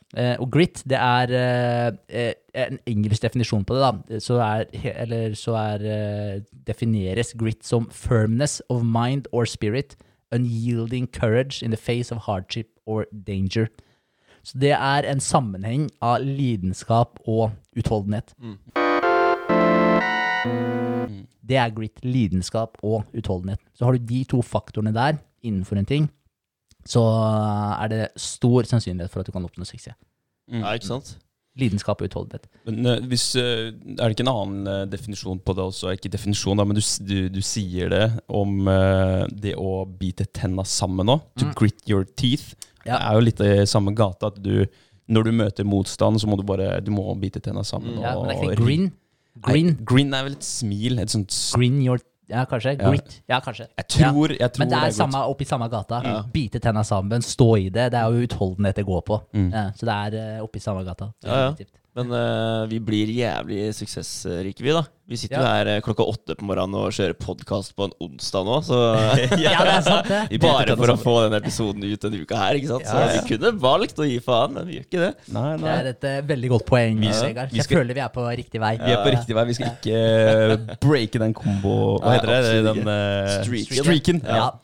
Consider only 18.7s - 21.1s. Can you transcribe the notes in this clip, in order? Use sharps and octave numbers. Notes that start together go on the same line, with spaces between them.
D4 F4 B4 D#5 G5 C#6
F4 G4 A4 C5 F5
F3 A3 D4 E4 C5 E5
F#5 A#5 B5
A#2 B3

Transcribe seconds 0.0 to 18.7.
Eh, og grit, det er eh, eh, en engelsk definisjon på det, da. Så er, eller så er defineres grit som firmness of mind or spirit, unyielding courage in the face of hardship or danger. Så det er en sammenheng av lidenskap og utholdenhet.